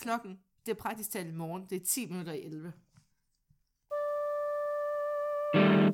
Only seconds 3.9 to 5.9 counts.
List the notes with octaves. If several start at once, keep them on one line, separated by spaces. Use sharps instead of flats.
D5
D#3 G3 A3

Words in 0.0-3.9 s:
Klokken, det er praktisk talt i morgen. Det er 10 minutter i 11.